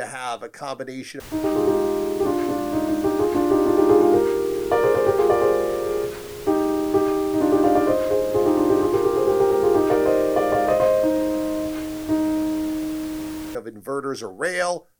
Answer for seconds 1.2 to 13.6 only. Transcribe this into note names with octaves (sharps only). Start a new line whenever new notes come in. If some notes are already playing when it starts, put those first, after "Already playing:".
D#4
D#4 G4
F4 G#4
D#4 G4
G4
D4 F4
D4 F4
D#4
D#4
D#4 G4
F4 G#4
D4 F4
D#4 G4
D4 F4
D#4 G4
F4 G#4
F4 G#4
G4 A#4
A#4 D5
G#4 C5
G#4 C5
G4 A#4
F4 G#4
A#4 D5
G#4 C5
D#4 G4
D#4 G4
D#4
D4 F4
D#4 G4
D5 F5
D5 F5
C5 D#5
G#4 C5
F4 G#4
D#4 G4
D4 F4
D#4 G4
F4 G#4
G4 A#4
G4 A#4
G#4 C5
G4 A#4
G4 A#4
G4 A#4
F4 G#4
D#4 G4
A#4 D5
C5 D#5
D5 F5
D5 F5
C5 D#5
C5 D#5
D#4
D#4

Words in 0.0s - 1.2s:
to have a combination